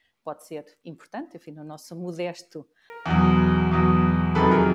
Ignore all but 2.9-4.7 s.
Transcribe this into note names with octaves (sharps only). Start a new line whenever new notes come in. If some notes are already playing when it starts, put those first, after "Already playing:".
Already playing: A#4
E2 B2 F#3
E2 B2 F#3
F2 C3 D#3 F#3 A4 B4
G#4 A#4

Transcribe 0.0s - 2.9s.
pode ser importante, enfim, no nosso modesto